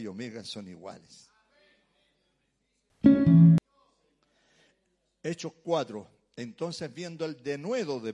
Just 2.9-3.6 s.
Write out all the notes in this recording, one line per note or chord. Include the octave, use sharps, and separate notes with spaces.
A3 C#4
E3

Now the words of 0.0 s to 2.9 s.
y Omega son iguales.